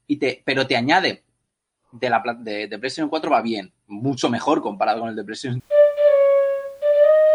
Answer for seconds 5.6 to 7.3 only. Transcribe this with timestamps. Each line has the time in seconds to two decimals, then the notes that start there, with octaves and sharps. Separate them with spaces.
5.70 D5
5.96 D5
6.07 C#5
6.81 D5
6.92 D5
7.03 D#5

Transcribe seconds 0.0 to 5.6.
Y te, pero te añade de la de, de PlayStation 4 va bien, mucho mejor comparado con el de PlayStation